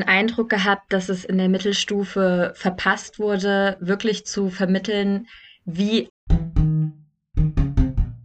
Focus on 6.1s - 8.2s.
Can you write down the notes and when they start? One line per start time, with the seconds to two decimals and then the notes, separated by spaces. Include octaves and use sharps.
6.30 E3
6.56 D#3
7.37 D#3
7.57 C#3
7.77 C3
7.97 B2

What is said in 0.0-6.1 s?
Eindruck gehabt, dass es in der Mittelstufe verpasst wurde, wirklich zu vermitteln, wie